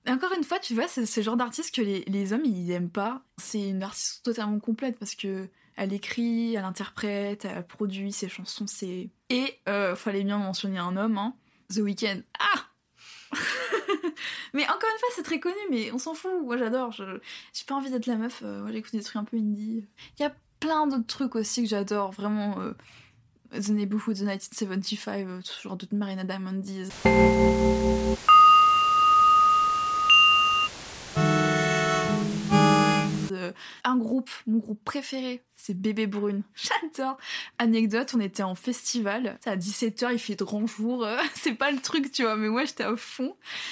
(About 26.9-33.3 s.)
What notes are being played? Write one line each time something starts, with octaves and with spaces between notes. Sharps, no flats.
B1 A3 G4 C5 A5 C7
D#6
F7
D#3 F3 G3 F#4 A4 E5
E3 G#3
D#3 G3 G#3 D4 G#4 D6